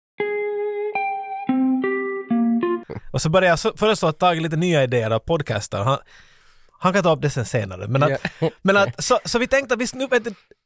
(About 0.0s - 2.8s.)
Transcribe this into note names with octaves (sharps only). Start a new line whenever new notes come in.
G#4
G5
C4
G4
A#3
F4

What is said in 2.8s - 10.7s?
och så började jag föreslå att Tage lite nya idéer av podcastar. Han, han kan ta upp det sen senare. Men att, Ja. men att så, så vi tänkte att vi nu vet du,